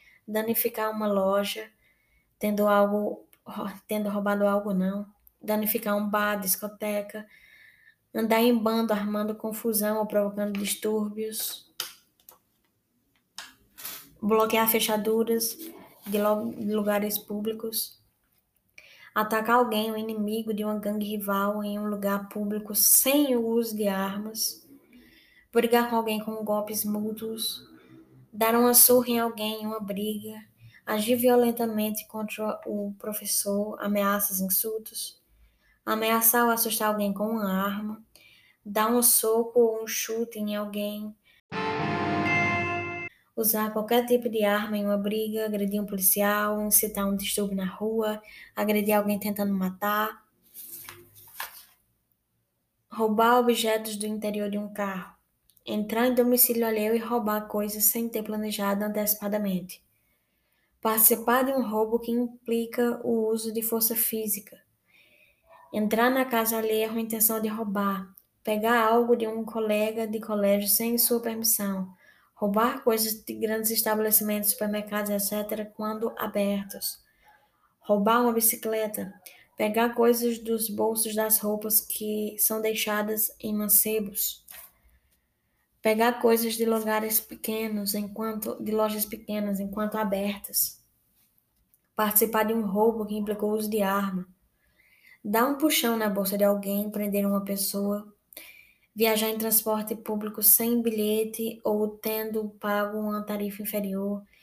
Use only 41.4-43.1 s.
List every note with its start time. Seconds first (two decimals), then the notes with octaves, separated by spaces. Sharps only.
41.53 G2 F3 A4
41.79 D#3 G#3 F4
42.26 F5 C7 E7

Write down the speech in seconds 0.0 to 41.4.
danificar uma loja, tendo algo, tendo roubado algo não, danificar um bar, discoteca, andar em bando armando confusão ou provocando distúrbios, bloquear fechaduras de lugares públicos, atacar alguém, um inimigo de uma gangue rival em um lugar público sem o uso de armas, brigar com alguém com golpes mútuos, dar uma surra em alguém em uma briga, agir violentamente contra o professor, ameaças, insultos, ameaçar ou assustar alguém com uma arma, dar um soco ou um chute em alguém,